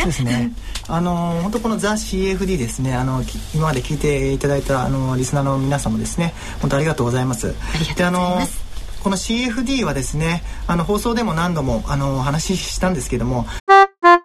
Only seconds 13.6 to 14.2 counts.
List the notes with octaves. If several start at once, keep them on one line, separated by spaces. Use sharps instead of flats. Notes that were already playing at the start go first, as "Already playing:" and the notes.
G4
F4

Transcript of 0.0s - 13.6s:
そうですね。あの本当このザ CFD ですね。あの今まで聞いていただいたあのリスナーの皆様ですね。本当ありがとうございます。ありがとうございます。この CFD はですねあの放送でも何度もあのお話ししたんですけども